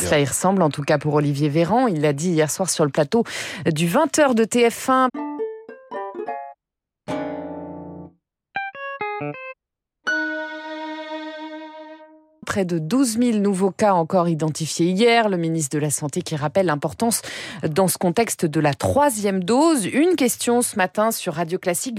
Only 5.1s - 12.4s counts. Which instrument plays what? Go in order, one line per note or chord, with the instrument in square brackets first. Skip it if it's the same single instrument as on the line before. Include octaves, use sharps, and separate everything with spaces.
[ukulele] D4 E5 A5
A4
C5
G4 D5 B5
F4 G#4
C#5 D#5 F5 G#5
[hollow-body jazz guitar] F2 D3 E3 B3 C#4 D4
[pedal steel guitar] G5
C#5
G#4
D3
C5
[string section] D#4 [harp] F#6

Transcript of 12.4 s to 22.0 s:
Près de 12 000 nouveaux cas encore identifiés hier. Le ministre de la Santé qui rappelle l'importance dans ce contexte de la troisième dose. Une question ce matin sur Radio Classique.